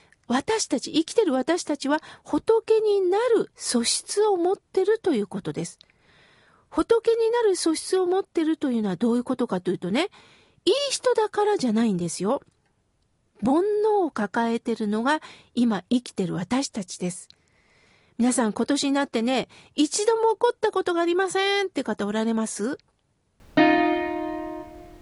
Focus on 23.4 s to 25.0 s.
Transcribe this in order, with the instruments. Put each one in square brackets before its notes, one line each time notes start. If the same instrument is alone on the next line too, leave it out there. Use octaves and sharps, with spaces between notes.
[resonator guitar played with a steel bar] D#4 F4